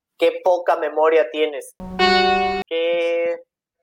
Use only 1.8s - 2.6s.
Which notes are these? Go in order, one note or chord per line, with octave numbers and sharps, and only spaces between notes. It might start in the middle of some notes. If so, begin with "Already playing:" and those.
Already playing: F#3
G3 F#4